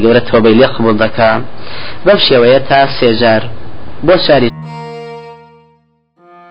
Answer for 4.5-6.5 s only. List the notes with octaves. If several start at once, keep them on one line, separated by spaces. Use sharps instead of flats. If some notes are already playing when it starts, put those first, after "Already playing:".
Already playing: D#2 D#3
A#3 A#4
F3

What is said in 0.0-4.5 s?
گەورە تۆبەی لێ قبول دەکا بەم شێوەیە تا سێجار بۆ شاری